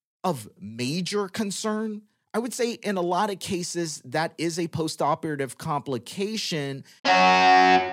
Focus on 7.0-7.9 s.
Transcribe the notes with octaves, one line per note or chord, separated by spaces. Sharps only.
C#4 F#4